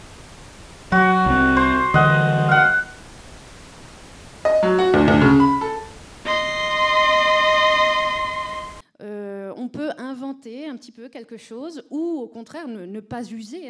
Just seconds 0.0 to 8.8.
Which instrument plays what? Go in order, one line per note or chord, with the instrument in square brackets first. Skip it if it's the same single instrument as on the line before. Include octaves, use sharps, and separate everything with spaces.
[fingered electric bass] F#3 [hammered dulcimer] F#4
[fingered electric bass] C2 C4
[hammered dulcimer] C5
[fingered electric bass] D3 E3 G3 [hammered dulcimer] D#5 F#5
[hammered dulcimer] F5 F#5
[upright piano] D#5
F#3
F#4
D2
D2
C#3
B5
A4
[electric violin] D#5 C6